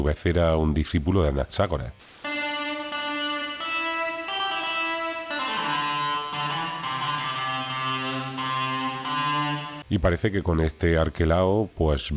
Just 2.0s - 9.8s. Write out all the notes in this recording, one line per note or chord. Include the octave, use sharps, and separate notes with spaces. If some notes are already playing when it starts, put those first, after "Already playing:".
D4
D4
E4
G4
G4
E4
E4
D4
C4
A3
E3
D3
D3
E3
C3
D3
C3
C3
C3
C3
D3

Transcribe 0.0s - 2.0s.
vez era un discípulo de Anaxágoras.